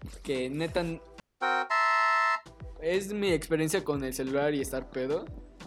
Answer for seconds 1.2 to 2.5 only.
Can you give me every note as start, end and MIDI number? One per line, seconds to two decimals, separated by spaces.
1.42 1.62 60
1.42 1.62 66
1.42 1.62 70
1.42 1.62 79
1.70 2.35 76
1.70 2.35 81
1.70 2.35 82
1.70 2.35 84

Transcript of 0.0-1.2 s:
que neta.